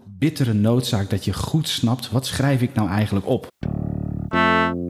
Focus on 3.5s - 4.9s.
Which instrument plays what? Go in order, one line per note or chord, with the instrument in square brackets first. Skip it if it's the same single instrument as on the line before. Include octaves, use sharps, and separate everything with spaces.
[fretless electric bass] D1
[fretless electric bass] F2 [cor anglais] A3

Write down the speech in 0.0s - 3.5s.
bittere noodzaak dat je goed snapt, wat schrijf ik nou eigenlijk op?